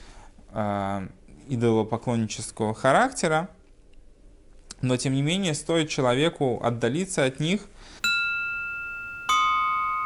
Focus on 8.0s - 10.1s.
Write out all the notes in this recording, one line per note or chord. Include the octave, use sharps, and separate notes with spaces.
F6 E7
C6 D#6 C#7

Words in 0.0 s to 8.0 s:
э, идолопоклоннического характера, но тем не менее стоит человеку отдалиться от них,